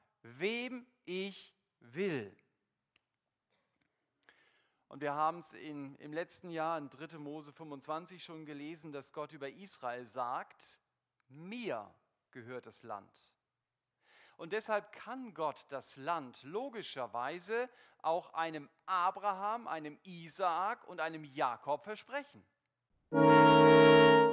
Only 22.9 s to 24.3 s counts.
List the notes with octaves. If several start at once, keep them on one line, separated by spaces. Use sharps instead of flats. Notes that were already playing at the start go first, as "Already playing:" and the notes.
D#3 A3 C#4 A#4